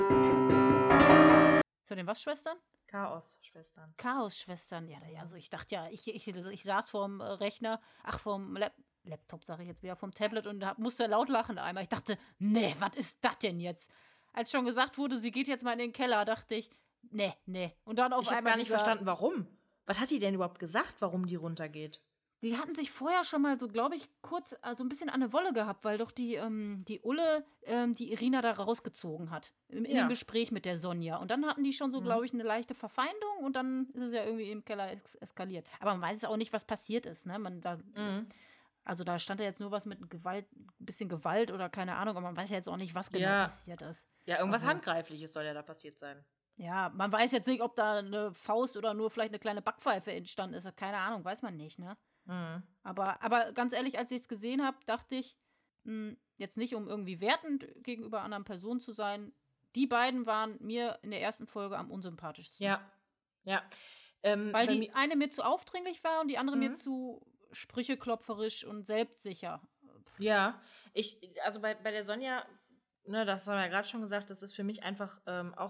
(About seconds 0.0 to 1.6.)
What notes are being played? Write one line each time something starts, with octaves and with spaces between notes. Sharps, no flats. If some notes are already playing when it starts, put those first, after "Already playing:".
Already playing: G3
C3
C3
C3 G3
C3
A1 C#4
D4
A1 D#4
A1